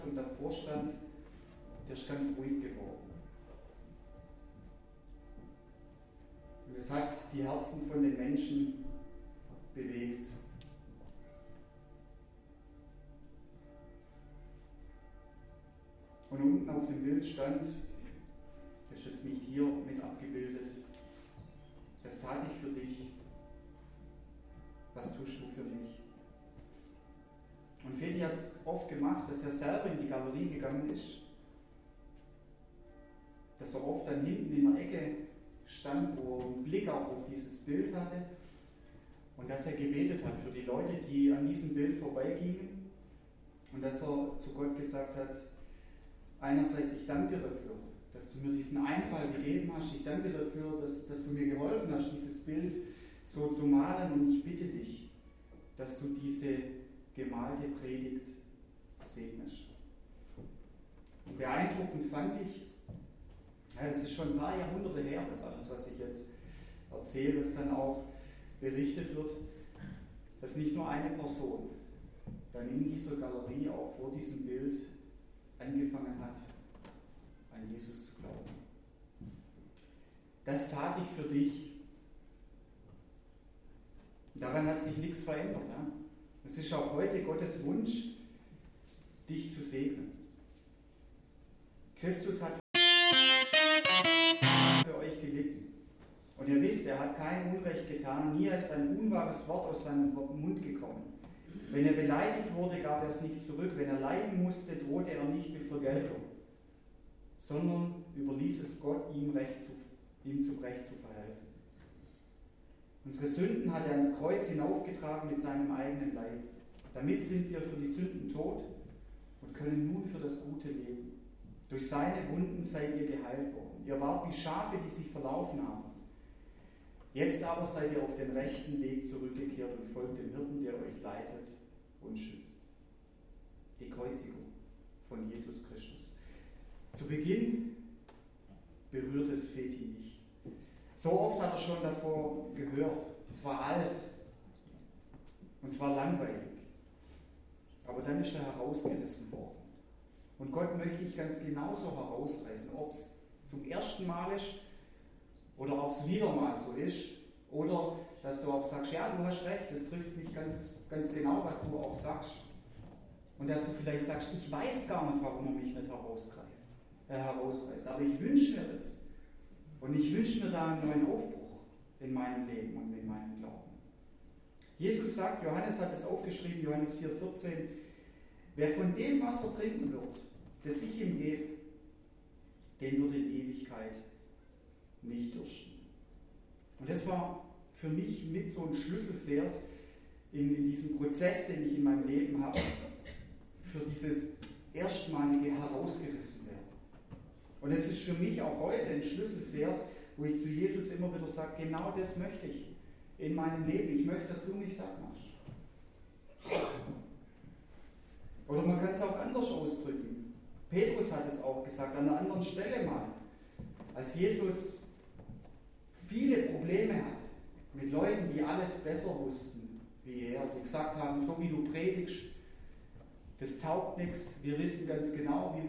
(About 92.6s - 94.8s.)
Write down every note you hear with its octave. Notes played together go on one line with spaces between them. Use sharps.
F4
C4
D#4 D#5
F#4 C#5
E4
C3 E3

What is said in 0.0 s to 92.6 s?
und davor stand, der ist ganz ruhig geworden. Und es hat die Herzen von den Menschen bewegt. Und unten auf dem Bild stand, das ist jetzt nicht hier mit abgebildet, das tat ich für dich. Was tust du für mich? Und Fedi hat es oft gemacht, dass er selber in die Galerie gegangen ist, dass er oft dann hinten in der Ecke stand, wo er einen Blick auch auf dieses Bild hatte. Und dass er gebetet hat für die Leute, die an diesem Bild vorbeigingen. Und dass er zu Gott gesagt hat, einerseits ich danke dir dafür, dass du mir diesen Einfall gegeben hast, ich danke dir dafür, dass, dass du mir geholfen hast, dieses Bild so zu malen. Und ich bitte dich, dass du diese gemalte Predigt segnest. Und beeindruckend fand ich, ja, das ist schon ein paar Jahrhunderte her, das alles, was ich jetzt erzähle, dass dann auch berichtet wird, dass nicht nur eine Person dann in dieser Galerie auch vor diesem Bild angefangen hat, an Jesus zu glauben. Das tat ich für dich. Daran hat sich nichts verändert. Ja? Es ist auch heute Gottes Wunsch, dich zu segnen. Christus hat